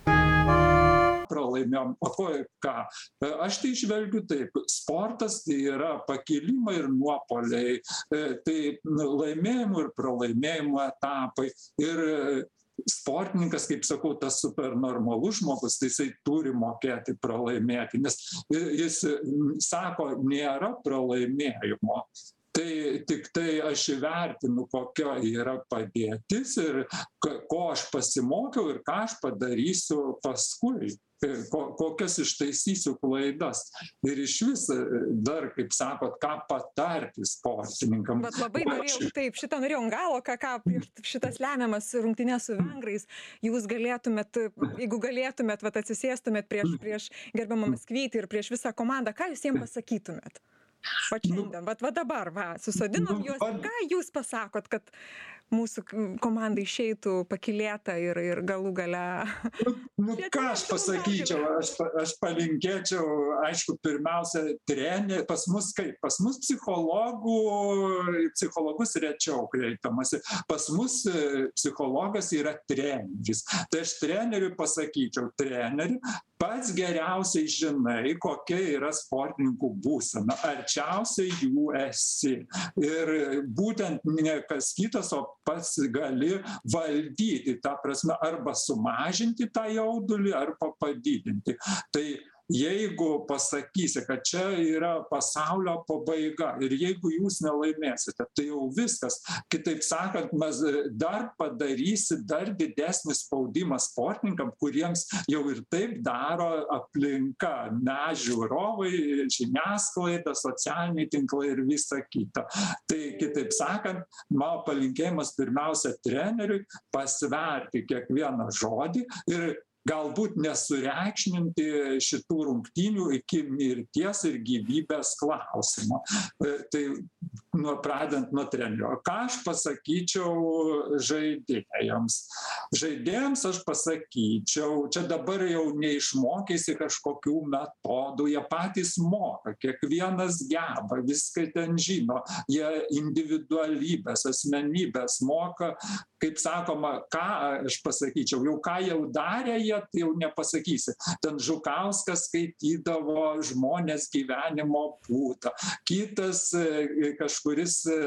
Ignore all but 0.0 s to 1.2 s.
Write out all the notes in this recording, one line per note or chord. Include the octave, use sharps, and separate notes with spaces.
D1 D#3 G#4 G#5
F4 D5